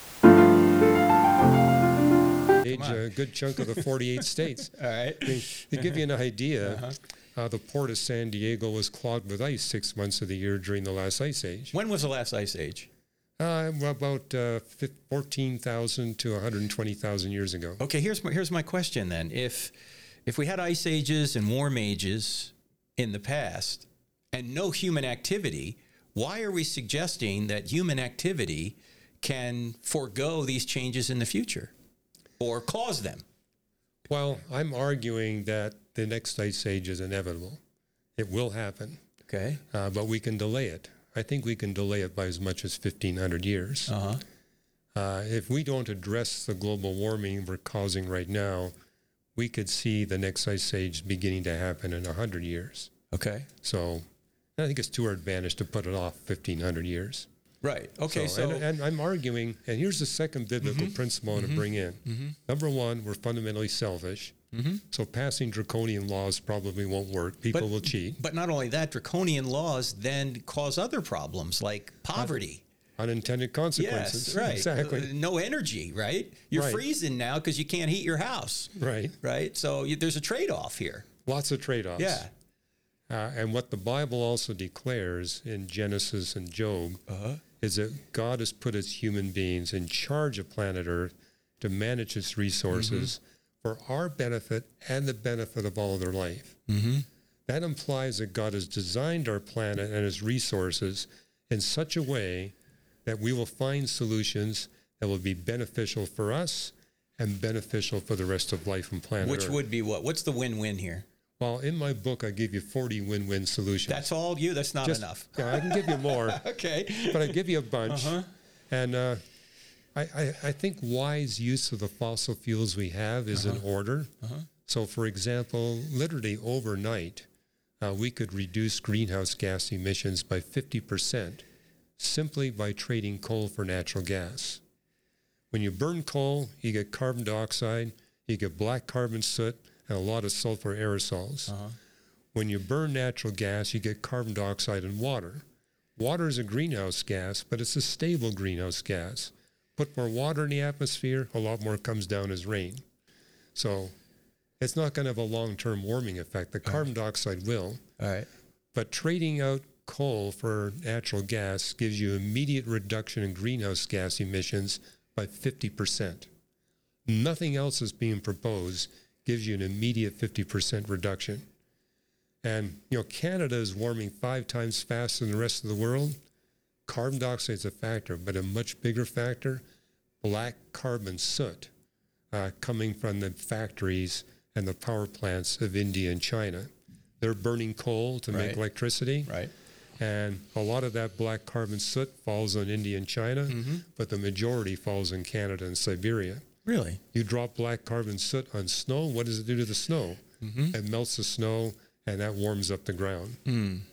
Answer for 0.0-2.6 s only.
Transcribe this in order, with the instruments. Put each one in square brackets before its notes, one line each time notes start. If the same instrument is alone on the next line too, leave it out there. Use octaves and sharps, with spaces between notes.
[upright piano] G2 F3 A3 F4
F4
A4
F5
A5
G5
F2 C3 A3 G5
F5
F5
F4
D4
F4
G4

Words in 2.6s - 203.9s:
age, a good chunk of the 48 states. All right. I mean, to give you an idea, Uh-huh. Uh, the port of San Diego was clogged with ice six months of the year during the last ice age. When was the last ice age? Uh, about uh, 14,000 to 120,000 years ago. Okay, here's my, here's my question then. If if we had ice ages and warm ages in the past and no human activity, why are we suggesting that human activity can forego these changes in the future or cause them? Well, I'm arguing that the next ice age is inevitable. It will happen, Okay. uh, but we can delay it. I think we can delay it by as much as 1,500 years. Uh-huh. Uh, if we don't address the global warming we're causing right now, we could see the next ice age beginning to happen in 100 years. Okay. So I think it's to our advantage to put it off 1,500 years. Right. Okay. So, and, and I'm arguing, and here's the second biblical mm-hmm. principle I want to mm-hmm. bring in. Mm-hmm. Number one, we're fundamentally selfish. So passing draconian laws probably won't work. People But- will cheat. but not only that, draconian laws then cause other problems like poverty. Unintended consequences. Yes, right. Exactly. Uh, no energy, right? You're Right. freezing now because you can't heat your house, right. right? So you, there's a trade-off here. Lots of trade offs. Yeah. Uh, and what the Bible also declares in Genesis and Job Uh-huh. is that God has put his human beings in charge of planet Earth to manage its resources for our benefit and the benefit of all of their life. Mm-hmm. That implies that God has designed our planet and its resources in such a way that we will find solutions that will be beneficial for us and beneficial for the rest of life on planet Which Earth. would be what? What's the win-win here? Well, in my book, I give you 40 win-win solutions. That's all you. That's not Just- enough. Yeah, I can give you more, Okay. but I give you a bunch. Uh-huh. And uh, I, I, I think wise use of the fossil fuels we have is Uh-huh. in order. So, for example, literally overnight, uh, we could reduce greenhouse gas emissions by 50% simply by trading coal for natural gas. When you burn coal, you get carbon dioxide, you get black carbon soot, and a lot of sulfur aerosols. Uh-huh. When you burn natural gas, you get carbon dioxide and water. Water is a greenhouse gas, but it's a stable greenhouse gas. Put more water in the atmosphere, a lot more comes down as rain. So it's not going to have a long term warming effect. The carbon dioxide will. All right. But trading out coal for natural gas gives you immediate reduction in greenhouse gas emissions by 50%. Nothing else is being proposed gives you an immediate 50% reduction. And, you know, Canada is warming five times faster than the rest of the world. Carbon dioxide is a factor, but a much bigger factor, black carbon soot uh, coming from the factories and the power plants of India and China. They're burning coal to make electricity. Right. And a lot of that black carbon soot falls on India and China, Mm-hmm. but the majority falls in Canada and Siberia. Really? You drop black carbon soot on snow, what does it do to the snow? Mm-hmm. It melts the snow and that warms up the ground. Hmm.